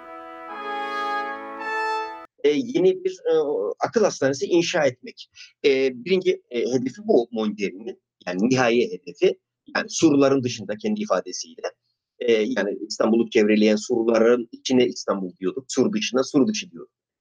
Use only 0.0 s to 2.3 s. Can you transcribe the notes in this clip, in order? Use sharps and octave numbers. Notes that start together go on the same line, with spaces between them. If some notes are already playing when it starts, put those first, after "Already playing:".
Already playing: B3 E4
A3 C#4 E4 G#4 G#5
B3 E4 A4 A5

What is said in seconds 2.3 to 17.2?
e, yeni bir e, akıl hastanesi inşa etmek. E, birinci e, hedefi bu Mongeri'nin. Yani nihai hedefi. Yani surların dışında kendi ifadesiyle. E, yani İstanbul'u çevreleyen surların içine İstanbul diyorduk. Sur dışına sur dışı diyorduk